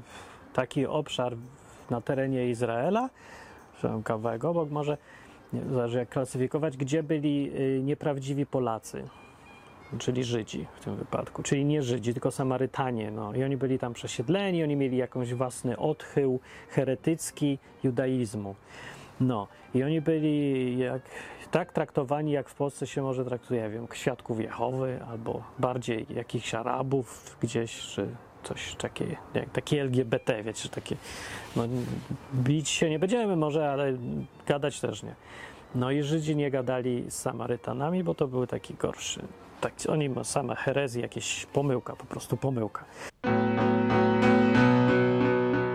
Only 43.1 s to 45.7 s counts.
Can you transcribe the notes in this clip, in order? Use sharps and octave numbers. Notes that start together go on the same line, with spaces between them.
A2 F#3 B3
A2 F#3 B3
A2 F#3 B3
A2 F#3 B3
B2 F#3 B3
B2 F#3 B3
B2 F#3 B3
B2 F#3 B3